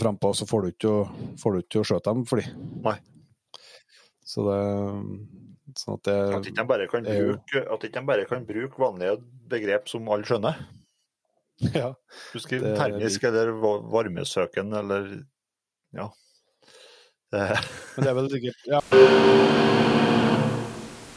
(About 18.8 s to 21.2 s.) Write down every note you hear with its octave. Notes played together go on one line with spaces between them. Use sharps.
D2 A#2 G4 C5 D#6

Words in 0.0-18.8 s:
er frampå, så får du ikke å skjøte dem for de. Nei. Så det sånn at det At ikke de bare kan bruke, ikke bare kan bruke vanlige begrep som alle skjønner? Ja. Du skriver termisk eller varmesøken eller ja. men det er vel sikkert, ja,